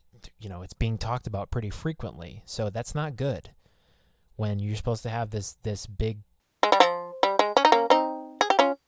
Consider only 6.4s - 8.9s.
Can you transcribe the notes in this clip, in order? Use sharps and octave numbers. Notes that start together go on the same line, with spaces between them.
G#3
G3
F3
G3
G#3
C#4
D#4
A#3 C#4
C4 D#4
G#4
G4
C#4 F4